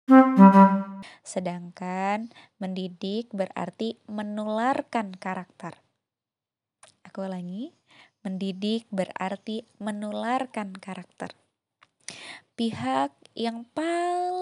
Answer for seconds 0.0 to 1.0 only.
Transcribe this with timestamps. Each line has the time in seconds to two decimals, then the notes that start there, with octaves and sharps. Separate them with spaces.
0.09 C4
0.37 G3
0.52 G3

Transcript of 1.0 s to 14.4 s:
sedangkan mendidik berarti menularkan karakter. Aku ulangi, mendidik berarti menularkan karakter. Pihak yang paling